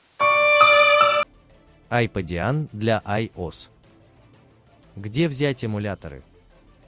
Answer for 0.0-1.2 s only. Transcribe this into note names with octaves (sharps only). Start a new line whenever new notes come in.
D5 C#6
D#6
E6